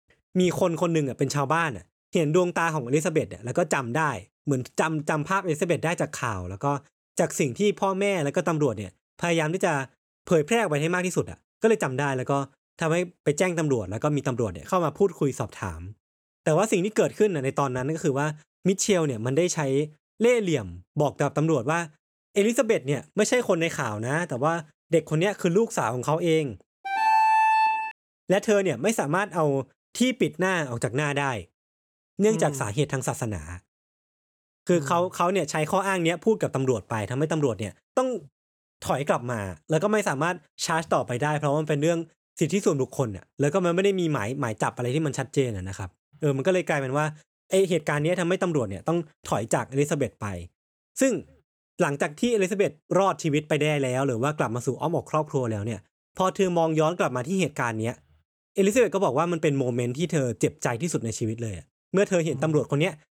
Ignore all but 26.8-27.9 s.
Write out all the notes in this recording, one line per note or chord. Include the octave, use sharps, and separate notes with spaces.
G5
A5